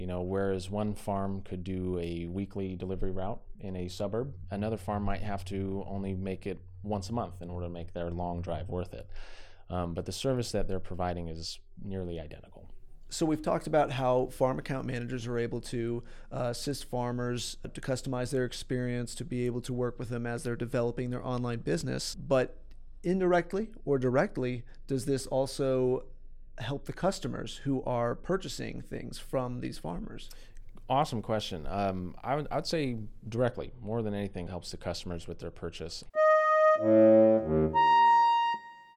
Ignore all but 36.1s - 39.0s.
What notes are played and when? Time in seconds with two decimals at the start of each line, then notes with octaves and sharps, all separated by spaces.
36.16 D#5
36.78 A2
37.40 D#2
37.75 A#5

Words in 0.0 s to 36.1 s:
You know, whereas one farm could do a weekly delivery route in a suburb, another farm might have to only make it once a month in order to make their long drive worth it. Um, but the service that they're providing is nearly identical. So we've talked about how farm account managers are able to uh, assist farmers to customize their experience, to be able to work with them as they're developing their online business. But indirectly or directly, does this also help the customers who are purchasing things from these farmers? Awesome question. Um, I would I'd say directly more than anything helps the customers with their purchase.